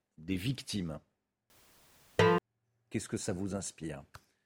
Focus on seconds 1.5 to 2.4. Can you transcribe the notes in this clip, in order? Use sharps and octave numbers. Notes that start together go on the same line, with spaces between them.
F3 A4 B4 A5 B5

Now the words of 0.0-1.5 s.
des victimes.